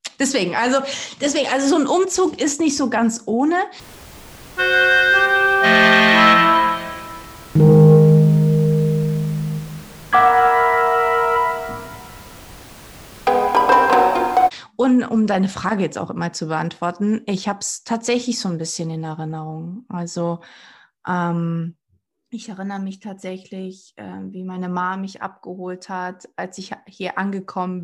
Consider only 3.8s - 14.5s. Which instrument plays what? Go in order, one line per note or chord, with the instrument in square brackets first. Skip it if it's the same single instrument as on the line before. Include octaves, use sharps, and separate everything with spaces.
[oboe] F#4 [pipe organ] C5
[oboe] G4
[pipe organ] F3 A3 D#5
[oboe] E4
[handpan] D#3 G#3 A#4
[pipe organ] A#4 E5 B5 [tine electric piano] F#5 D6 G#6
[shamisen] G#3 B3 G5
G3 B5
C4 C5
F#3 B3
F4
F#5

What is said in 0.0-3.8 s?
Deswegen, also, deswegen, also so ein Umzug ist nicht so ganz ohne.